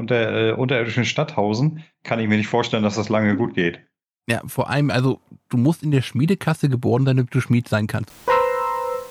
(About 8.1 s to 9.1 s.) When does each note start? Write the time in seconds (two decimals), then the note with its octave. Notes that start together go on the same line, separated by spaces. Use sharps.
8.28 B4 C5 A#5 C6 E6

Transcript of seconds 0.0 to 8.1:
unter, äh, unterirdischen Stadt hausen, kann ich mir nicht vorstellen, dass das lange gut geht. Ja, vor allem, also du musst in der Schmiedekasse geboren sein, damit du Schmied sein kannst.